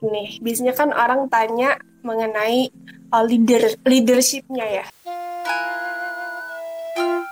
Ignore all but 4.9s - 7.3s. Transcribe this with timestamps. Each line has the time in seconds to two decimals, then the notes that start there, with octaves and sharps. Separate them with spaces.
5.04 F4
5.45 E4 A#4 G#5 F#6
6.46 E5
6.96 F4 G5 E6 F6